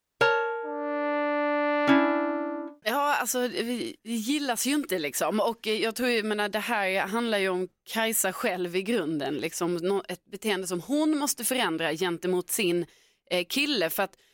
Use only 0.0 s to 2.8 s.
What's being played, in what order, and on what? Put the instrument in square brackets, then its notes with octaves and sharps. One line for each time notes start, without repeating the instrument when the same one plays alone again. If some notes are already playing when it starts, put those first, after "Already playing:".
[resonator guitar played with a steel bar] A#4 C#5 A5
[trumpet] D4
[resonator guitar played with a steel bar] C#4 E4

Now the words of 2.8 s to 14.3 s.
Ja, alltså vi gillas ju inte liksom. Och eh, jag tror ju, menar, det här handlar ju om Kajsa själv i grunden. Liksom, ett beteende som hon måste förändra gentemot sin eh, kille. För att